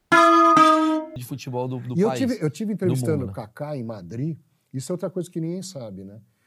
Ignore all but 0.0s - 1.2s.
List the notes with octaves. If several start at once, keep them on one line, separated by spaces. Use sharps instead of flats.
E4 F6
D#6
D#4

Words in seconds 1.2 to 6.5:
de futebol do, do É. e eu país. tive, eu tive do entrevistando mundo, o né? Kaká em Madrid. Isso é outra coisa que ninguém sabe, né?